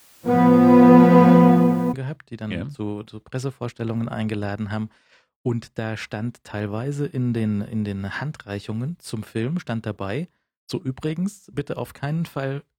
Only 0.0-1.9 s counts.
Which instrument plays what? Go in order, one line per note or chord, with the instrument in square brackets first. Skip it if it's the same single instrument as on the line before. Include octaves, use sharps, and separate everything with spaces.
[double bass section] A2 F3 B3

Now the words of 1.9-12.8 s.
gehabt, die dann ja. zu, zu Pressevorstellungen eingeladen haben. Und da stand teilweise in den, in den Handreichungen zum Film, stand dabei, so übrigens, bitte auf keinen Fall